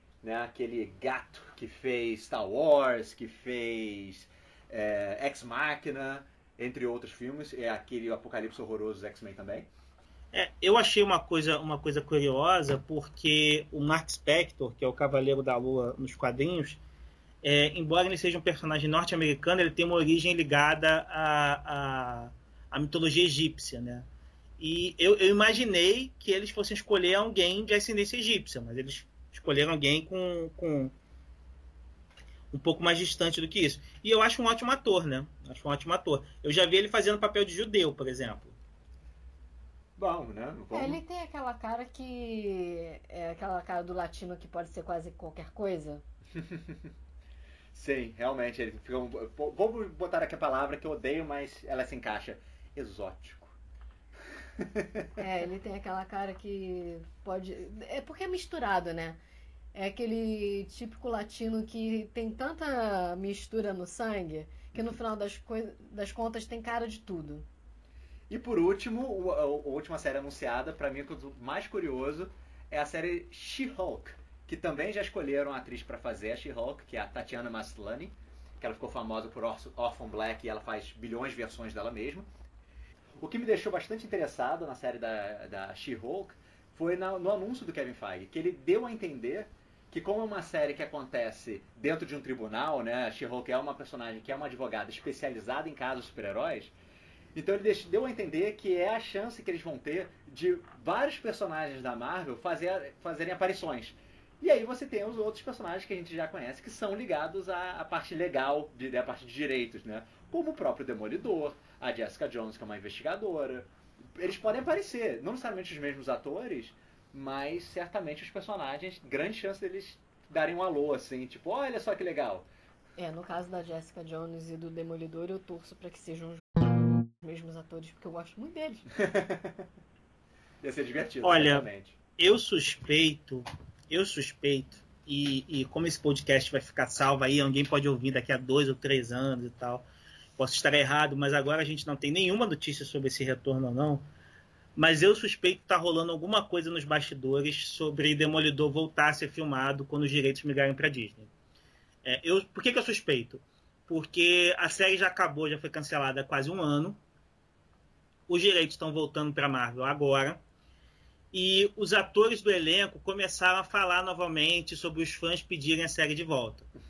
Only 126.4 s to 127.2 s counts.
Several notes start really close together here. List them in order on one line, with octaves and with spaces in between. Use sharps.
E3 A#2 A#3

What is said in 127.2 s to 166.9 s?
mesmos atores, porque eu gosto muito deles. Ia ser divertido, Olha, certamente. eu suspeito, eu suspeito, e, e como esse podcast vai ficar salvo aí, alguém pode ouvir daqui a dois ou três anos e tal. Posso estar errado, mas agora a gente não tem nenhuma notícia sobre esse retorno ou não. Mas eu suspeito que está rolando alguma coisa nos bastidores sobre Demolidor voltar a ser filmado quando os direitos migrarem para Disney. É, eu, por que, que eu suspeito? Porque a série já acabou, já foi cancelada há quase um ano. Os direitos estão voltando para Marvel agora. E os atores do elenco começaram a falar novamente sobre os fãs pedirem a série de volta.